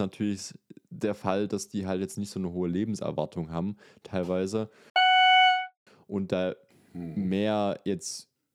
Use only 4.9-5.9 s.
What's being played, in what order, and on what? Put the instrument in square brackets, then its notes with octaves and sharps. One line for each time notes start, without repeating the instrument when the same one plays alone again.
[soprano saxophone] F#5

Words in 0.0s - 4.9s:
natürlich der Fall, dass die halt jetzt nicht so eine hohe Lebenserwartung haben, teilweise.